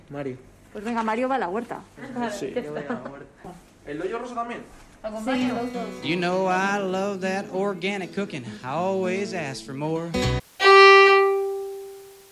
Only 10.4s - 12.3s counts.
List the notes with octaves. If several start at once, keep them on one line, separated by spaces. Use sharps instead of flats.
G4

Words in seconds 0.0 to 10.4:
Mario. Pues venga, Mario va a la huerta. Sí. ¿El hoyo rosa también? You know I love that organic cooking. I always ask for more.